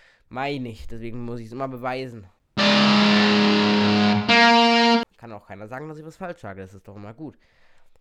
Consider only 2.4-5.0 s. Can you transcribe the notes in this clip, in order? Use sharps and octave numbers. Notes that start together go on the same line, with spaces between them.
G#2 D5
A#3